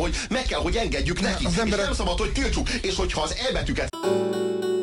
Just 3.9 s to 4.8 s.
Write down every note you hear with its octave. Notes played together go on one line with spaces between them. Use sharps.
E4
A2 G3 C#4 F#4
F#4
F#4